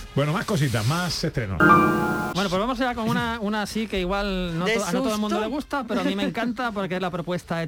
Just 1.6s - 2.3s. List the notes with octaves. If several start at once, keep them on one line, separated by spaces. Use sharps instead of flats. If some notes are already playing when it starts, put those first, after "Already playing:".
Already playing: D3 F3 G#3 D#6 F6 G6
D6